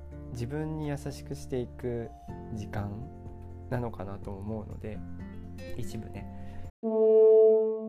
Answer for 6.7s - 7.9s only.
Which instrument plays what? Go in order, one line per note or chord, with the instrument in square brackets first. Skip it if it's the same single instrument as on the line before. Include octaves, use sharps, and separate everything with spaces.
[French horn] A3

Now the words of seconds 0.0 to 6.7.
自分に優しくしていく時間なのかなと思うので一部ね。